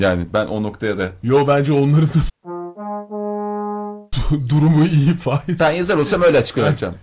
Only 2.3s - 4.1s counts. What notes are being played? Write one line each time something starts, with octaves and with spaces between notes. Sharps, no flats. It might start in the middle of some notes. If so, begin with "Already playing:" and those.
F3
G#3
G#3